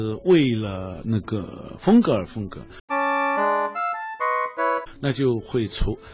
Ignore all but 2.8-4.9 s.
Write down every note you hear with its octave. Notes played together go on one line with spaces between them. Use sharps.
C#4 A5 D6
G#3 D4 D5
F5 E6
A5
B4 D#5 C6 C#6
E4 B4 C#5